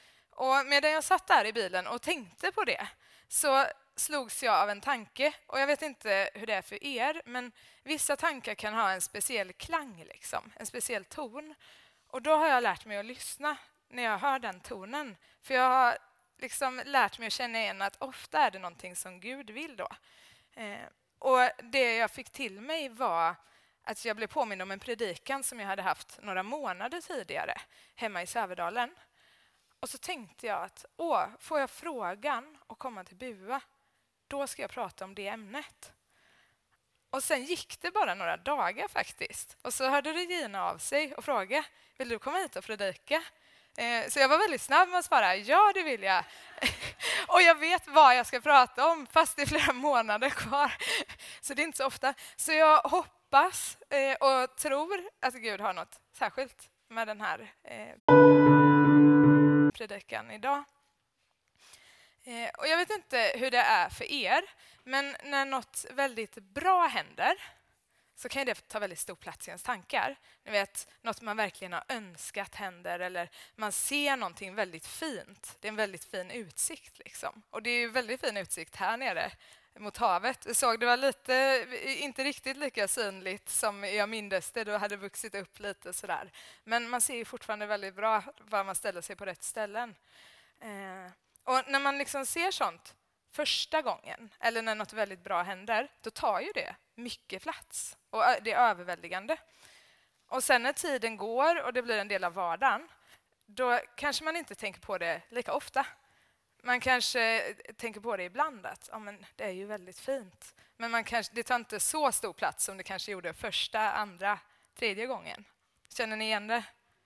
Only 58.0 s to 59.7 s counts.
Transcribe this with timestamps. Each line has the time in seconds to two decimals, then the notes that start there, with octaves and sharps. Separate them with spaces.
58.08 D3 B4
58.46 D3
58.85 D3
59.23 D3